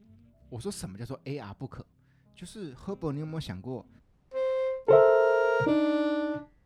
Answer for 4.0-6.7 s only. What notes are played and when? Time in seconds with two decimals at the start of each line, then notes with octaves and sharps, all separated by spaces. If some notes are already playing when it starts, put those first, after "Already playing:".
4.34 C5
4.88 A4 A#4 C5 E5
5.67 D4 D#4